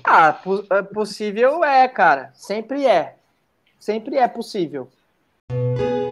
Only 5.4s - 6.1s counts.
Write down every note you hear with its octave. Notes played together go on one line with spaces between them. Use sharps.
B2
B3 G#4 B4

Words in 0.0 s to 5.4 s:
Ah, é possível é, cara. Sempre é sempre é possível.